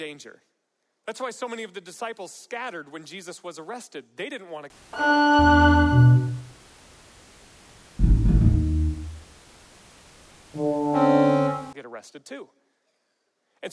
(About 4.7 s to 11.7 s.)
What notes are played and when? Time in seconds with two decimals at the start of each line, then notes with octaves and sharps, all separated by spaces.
4.95 D4 F#6
5.38 E2
5.92 B2
7.99 A1 D#4
8.25 A1 D3
8.41 D#2
10.56 D3
10.93 C4 C#4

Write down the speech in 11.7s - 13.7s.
get arrested too. And